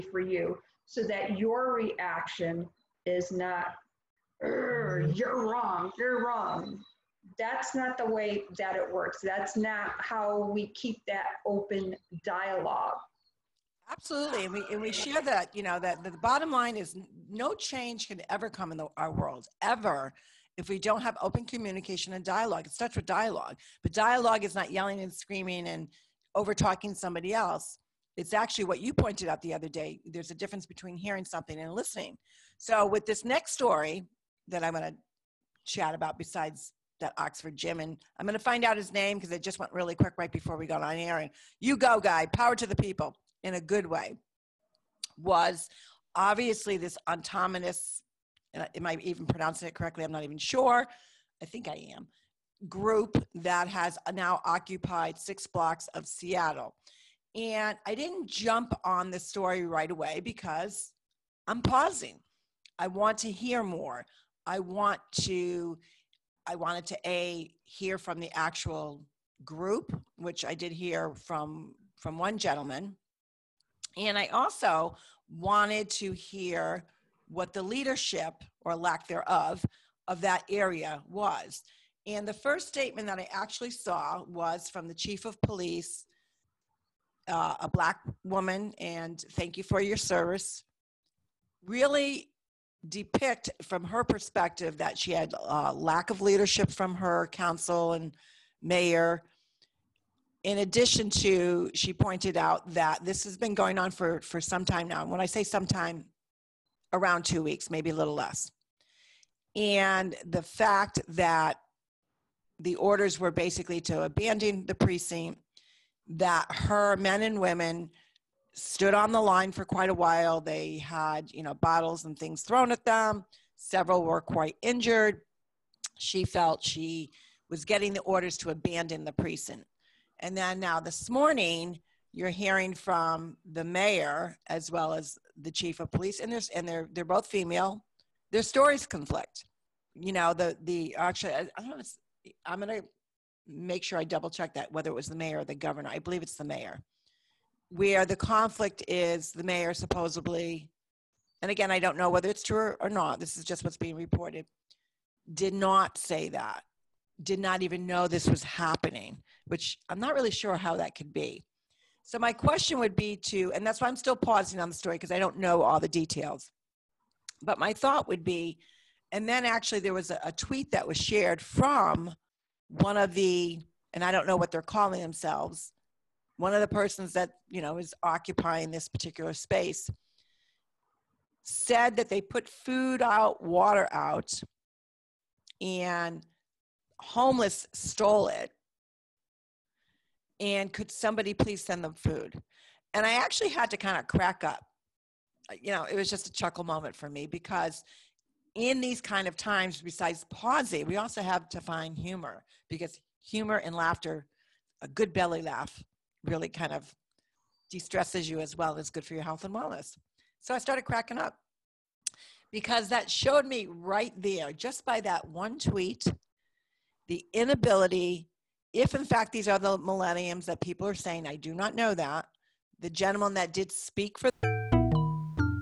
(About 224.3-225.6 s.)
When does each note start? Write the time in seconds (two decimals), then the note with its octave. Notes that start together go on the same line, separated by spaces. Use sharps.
224.43 A2 A4 F#5 G6 D7
224.72 B1 A#2 B3 E4 E5 F#5
224.92 D#3 B5
225.37 F2 A2 D4 F6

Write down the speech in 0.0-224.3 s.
for you so that your reaction is not, mm-hmm. you're wrong, you're wrong. That's not the way that it works. That's not how we keep that open dialogue. Absolutely, and we and we share that. You know that the bottom line is no change can ever come in the, our world ever if we don't have open communication and dialogue. It starts with dialogue, but dialogue is not yelling and screaming and over talking somebody else. It's actually what you pointed out the other day. There's a difference between hearing something and listening. So with this next story that I'm going to chat about, besides that Oxford gym, and I'm going to find out his name because it just went really quick right before we got on air. And you go, guy, power to the people in a good way. Was obviously this autonomous, and am I even pronouncing it correctly? I'm not even sure. I think I am. Group that has now occupied six blocks of Seattle. And I didn't jump on the story right away because I'm pausing. I want to hear more. I want to I wanted to a hear from the actual group, which I did hear from from one gentleman. And I also wanted to hear what the leadership or lack thereof of that area was. And the first statement that I actually saw was from the chief of police, uh, a black woman, and thank you for your service. Really depict from her perspective that she had uh, lack of leadership from her council and mayor. In addition to, she pointed out that this has been going on for, for some time now. And when I say sometime, around two weeks, maybe a little less. And the fact that the orders were basically to abandon the precinct, that her men and women stood on the line for quite a while. They had, you know, bottles and things thrown at them. Several were quite injured. She felt she was getting the orders to abandon the precinct. And then now this morning, you're hearing from the mayor as well as the chief of police, and there's and they're they're both female. Their stories conflict. You know, the the actually I, don't know. I'm gonna make sure I double check that whether it was the mayor or the governor. I believe it's the mayor, where the conflict is the mayor supposedly, and again I don't know whether it's true or not. This is just what's being reported. Did not say that. Did not even know this was happening, which I'm not really sure how that could be so my question would be to, and that's why I'm still pausing on the story because I don't know all the details. But my thought would be, and then actually there was a, a tweet that was shared from one of the, and I don't know what they're calling themselves, one of the persons that you know is occupying this particular space said that they put food out, water out, and homeless stole it and could somebody please send them food? And I actually had to kind of crack up. You know, it was just a chuckle moment for me because in these kind of times, besides pausing, we also have to find humor because humor and laughter, a good belly laugh, really kind of de-stresses you as well as good for your health and wellness. So I started cracking up because that showed me right there, just by that one tweet, the inability if in fact these are the millenniums that people are saying, I do not know that. The gentleman that did speak for